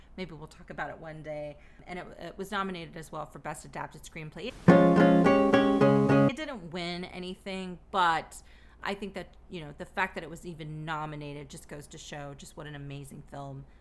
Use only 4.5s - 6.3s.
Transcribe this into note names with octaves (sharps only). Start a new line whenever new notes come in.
F3 G#3 C#4 F4
F3 G#3 C#4 F4
G#3 C#4 G4 C#5
G#3 C#4 G4 C#5
C#3 G#3 C#4 G#4
C#3 G#3 C#4 G#4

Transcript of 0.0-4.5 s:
Maybe we'll talk about it one day. And it, it was nominated as well for Best Adapted Screenplay.